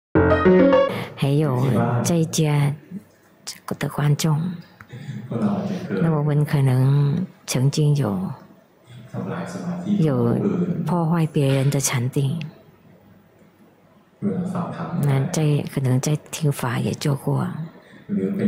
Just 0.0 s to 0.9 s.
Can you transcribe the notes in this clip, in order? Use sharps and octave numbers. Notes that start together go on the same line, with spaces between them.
F1
D#5
F#3
C#4
C#5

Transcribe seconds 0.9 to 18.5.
还有在家的观众，那我们可能曾经有。有破坏别人的禅定，那在可能在听法也做过，